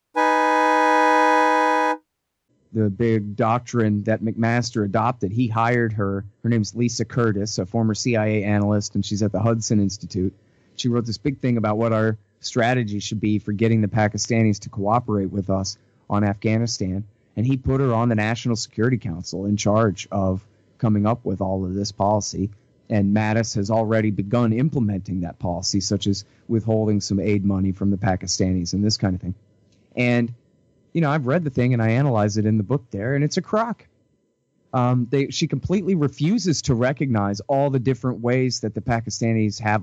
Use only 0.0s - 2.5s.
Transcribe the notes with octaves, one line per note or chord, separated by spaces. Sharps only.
D#4 B4 G#5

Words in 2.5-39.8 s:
the big doctrine that McMaster adopted, he hired her. Her name's Lisa Curtis, a former CIA analyst, and she's at the Hudson Institute. She wrote this big thing about what our strategy should be for getting the Pakistanis to cooperate with us on Afghanistan. And he put her on the National Security Council in charge of coming up with all of this policy and Mattis has already begun implementing that policy, such as withholding some aid money from the Pakistanis and this kind of thing. And, you know, I've read the thing and I analyze it in the book there, and it's a crock. Um, they, she completely refuses to recognize all the different ways that the Pakistanis have